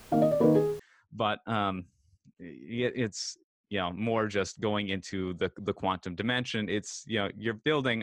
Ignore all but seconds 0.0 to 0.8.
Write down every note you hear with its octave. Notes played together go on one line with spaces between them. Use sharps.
D#3 A#3 F5
D#5
D5
D#3 A#3 B4
G#4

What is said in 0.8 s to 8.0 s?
But um, i- it's you know more just going into the the quantum dimension it's you know you're building